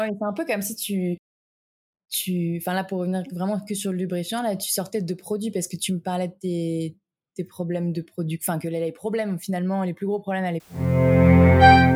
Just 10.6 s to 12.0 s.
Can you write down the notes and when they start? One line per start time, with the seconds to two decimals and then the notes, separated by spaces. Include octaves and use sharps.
10.72 F2 C3
11.60 G5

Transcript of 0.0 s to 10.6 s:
Ouais, c'est un peu comme si tu, tu, enfin là pour revenir vraiment que sur le lubrifiant, là tu sortais de produits parce que tu me parlais de tes, tes problèmes de produits, enfin que les problèmes finalement, les plus gros problèmes, elle est